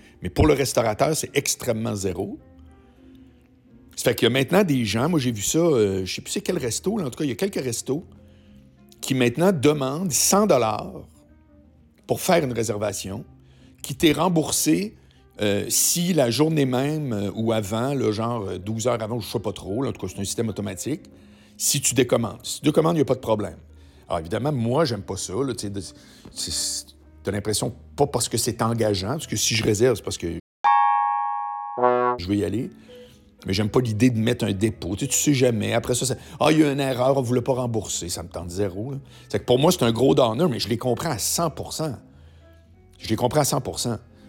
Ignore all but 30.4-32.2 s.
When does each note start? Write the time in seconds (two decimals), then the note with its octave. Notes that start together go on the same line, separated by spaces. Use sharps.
30.64 G#5 A#5 C#6
31.79 B2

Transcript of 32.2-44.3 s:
je veux y aller, mais j'aime pas l'idée de mettre un dépôt. Tu sais, sais jamais. Après ça, ah, il y a une erreur, on ne voulait pas rembourser. Ça me tente zéro. C'est que pour moi, c'est un gros donneur, mais je les comprends à 100% Je les comprends à 100% Ça